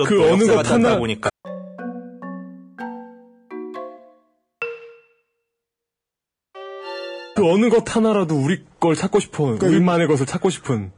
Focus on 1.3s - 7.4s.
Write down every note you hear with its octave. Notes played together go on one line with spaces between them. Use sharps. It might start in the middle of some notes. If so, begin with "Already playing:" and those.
F#3 C5 D5
F#3 A#3 B3 B4
F#3 C4
A#3 B4 G5 A5 A#5
A#3 D#4 F#4
C5 E5 F5 C6 C#6
A#4
G4 C#5 D#5
F4 B4 C#5 A5 F6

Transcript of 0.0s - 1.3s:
그또 어느 것 하나 보니까.